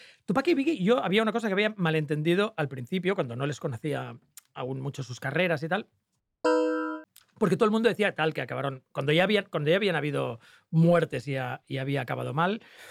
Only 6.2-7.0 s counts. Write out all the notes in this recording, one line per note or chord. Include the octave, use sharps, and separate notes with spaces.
D#4 B4 D#5 E6 F6 G6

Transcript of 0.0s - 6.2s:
Tupac y Biggie, yo había una cosa que había malentendido al principio, cuando no les conocía aún mucho sus carreras y tal.